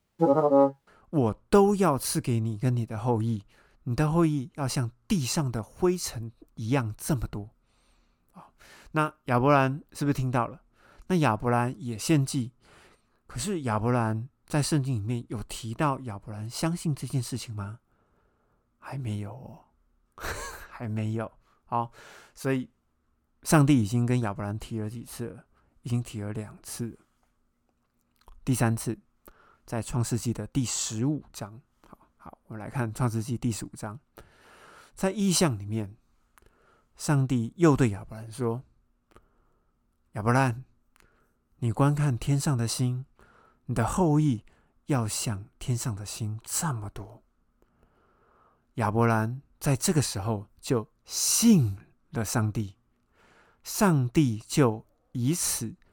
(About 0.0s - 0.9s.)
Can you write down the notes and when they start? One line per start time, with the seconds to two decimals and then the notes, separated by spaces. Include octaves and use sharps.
0.19 E3
0.27 C#3
0.34 D#3
0.42 D3
0.49 C#3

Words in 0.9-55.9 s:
我都要赐给你跟你的后裔。”你的后裔要像地上的灰尘一样这么多啊！那亚伯兰是不是听到了？那亚伯兰也献祭，可是亚伯兰在圣经里面有提到亚伯兰相信这件事情吗？还没有哦，还没有。好，所以上帝已经跟亚伯兰提了几次了，已经提了两次，第三次在创世纪的第十五章。好，我们来看创世纪第十五章，在意象里面，上帝又对亚伯兰说：“亚伯兰，你观看天上的星，你的后裔要像天上的星这么多。”亚伯兰在这个时候就信了上帝，上帝就以此